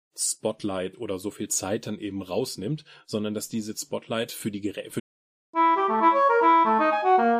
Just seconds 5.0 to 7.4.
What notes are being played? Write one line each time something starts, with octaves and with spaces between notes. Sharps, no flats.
E4
G4
A3
E4
C#5
A#4
E4
A3
D#4
G#5
F#4
A#3